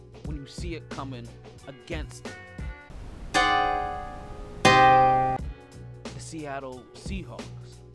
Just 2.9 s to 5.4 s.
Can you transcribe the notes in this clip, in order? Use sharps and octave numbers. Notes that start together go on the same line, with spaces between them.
G#4 C5 D5 F#5 G5
C3 G4 C5 D#5 C6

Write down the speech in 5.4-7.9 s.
the Seattle Seahawks.